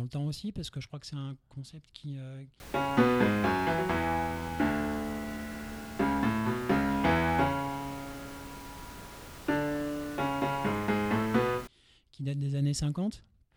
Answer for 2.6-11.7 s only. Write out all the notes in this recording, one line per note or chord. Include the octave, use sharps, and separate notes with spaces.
C#3 C#4
B2 B3
G#2 G#3
F#2 F#3
E3
F#3
E2 E3
D2 D3
C#2 C#3
A2
B2
C#2 C#3
E2 E3
C#3 C#4
D3 D4
C#3 C#4
C#3 C#4
G#2 G#3
G#2 G#3
A2 A3
B2 B3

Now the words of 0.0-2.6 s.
le temps aussi, parce que je crois que c'est un concept qui,